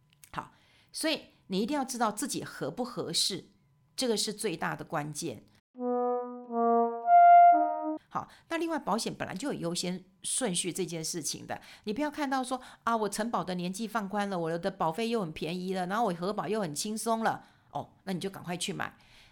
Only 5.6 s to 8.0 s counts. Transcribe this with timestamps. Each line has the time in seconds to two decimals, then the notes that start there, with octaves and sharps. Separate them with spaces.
5.77 B3
6.48 A#3
7.06 F5
7.53 D#4